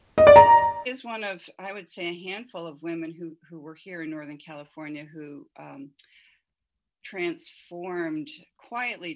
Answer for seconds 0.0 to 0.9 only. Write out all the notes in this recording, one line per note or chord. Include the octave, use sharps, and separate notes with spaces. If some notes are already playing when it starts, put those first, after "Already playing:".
D#5
D5
A#5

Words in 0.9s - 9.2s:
is one of I would say a handful of women who who were here in Northern California who um, transformed quietly